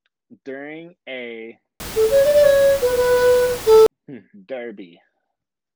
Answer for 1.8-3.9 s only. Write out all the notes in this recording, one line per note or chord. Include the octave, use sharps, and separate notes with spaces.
A4
C#5
D5
D5
C#5
B4
B4
A4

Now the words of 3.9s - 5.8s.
hmm, derby,